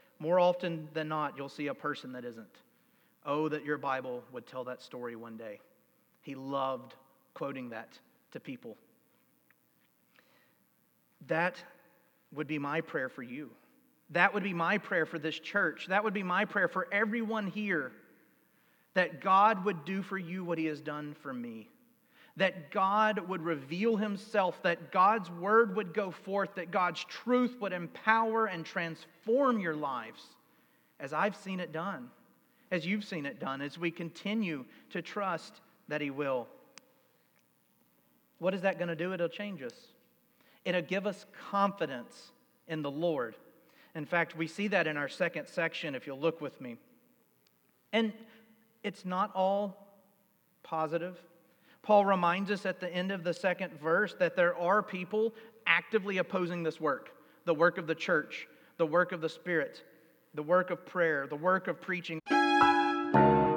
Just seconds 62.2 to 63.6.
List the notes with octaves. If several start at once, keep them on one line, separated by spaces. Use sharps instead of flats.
D4 F4 G#5
B5 E6 F#6
C#2 D#3 F#4 A5